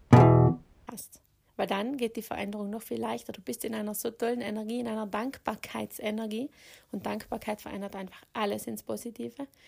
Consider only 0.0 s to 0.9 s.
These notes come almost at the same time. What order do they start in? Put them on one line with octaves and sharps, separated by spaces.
B2 E2 E3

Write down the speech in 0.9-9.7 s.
hast. Weil dann geht die Veränderung noch viel leichter. Du bist in einer so tollen Energie, in einer Dankbarkeitsenergie. Und Dankbarkeit verändert einfach alles ins Positive.